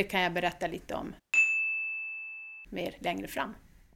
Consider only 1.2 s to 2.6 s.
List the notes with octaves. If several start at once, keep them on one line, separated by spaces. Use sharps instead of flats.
E7